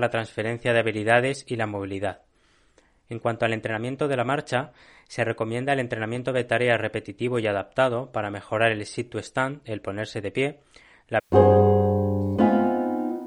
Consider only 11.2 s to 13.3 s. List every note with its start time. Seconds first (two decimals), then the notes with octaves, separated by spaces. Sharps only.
11.32 G2 F#4 G#4 C5
12.38 B3 C4 D#4 F4 E5 G#5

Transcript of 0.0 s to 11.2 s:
la transferencia de habilidades y la movilidad. En cuanto al entrenamiento de la marcha, se recomienda el entrenamiento de tarea repetitivo y adaptado para mejorar el sit to stand, el ponerse de pie, la